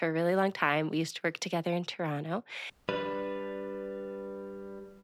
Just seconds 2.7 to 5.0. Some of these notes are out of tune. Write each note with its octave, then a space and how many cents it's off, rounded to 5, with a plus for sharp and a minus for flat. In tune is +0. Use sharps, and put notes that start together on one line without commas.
G3 +5 D4 +0 B4 +0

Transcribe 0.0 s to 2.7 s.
for a really long time. We used to work together in Toronto,